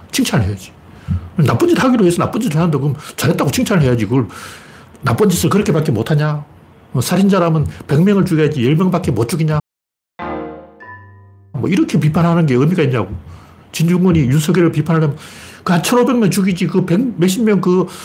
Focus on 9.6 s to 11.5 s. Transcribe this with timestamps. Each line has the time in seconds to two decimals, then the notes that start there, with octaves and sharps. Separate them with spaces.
10.19 D#2 F3 G#3 F6
10.80 G2 A6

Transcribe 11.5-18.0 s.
뭐 이렇게 비판하는 게 의미가 있냐고. 진중권이 윤석열을 비판하려면 그한 1,500명 죽이지 그 100, 몇십 명 그